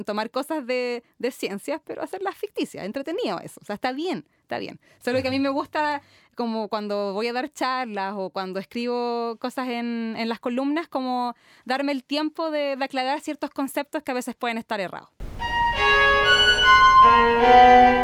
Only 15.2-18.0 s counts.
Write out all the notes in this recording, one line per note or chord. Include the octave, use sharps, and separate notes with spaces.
A#5
G#4 C#5
F#6
C6
A#3
B3 G4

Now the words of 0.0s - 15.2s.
Tomar cosas de, de ciencias, pero hacerlas ficticias. Entretenido eso. O sea, está bien. Está bien. Solo que a mí me gusta, como cuando voy a dar charlas o cuando escribo cosas en, en las columnas, como darme el tiempo de, aclarar ciertos conceptos que a veces pueden estar errados.